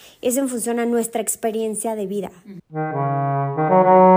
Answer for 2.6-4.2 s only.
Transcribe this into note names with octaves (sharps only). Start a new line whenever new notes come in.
D#3
C#3
D#3
F#3
F#3